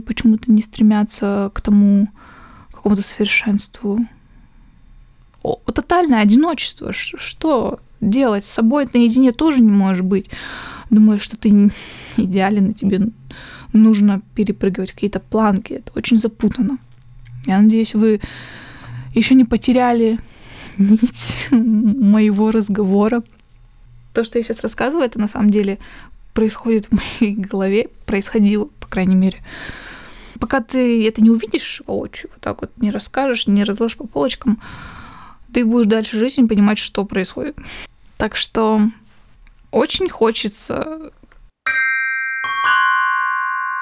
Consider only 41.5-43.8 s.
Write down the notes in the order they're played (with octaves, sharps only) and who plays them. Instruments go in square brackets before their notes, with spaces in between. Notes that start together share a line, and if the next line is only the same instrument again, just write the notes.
[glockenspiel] E6 G6 A#6 C7 D7
C#6
C6 D6 F#6 G#6 F7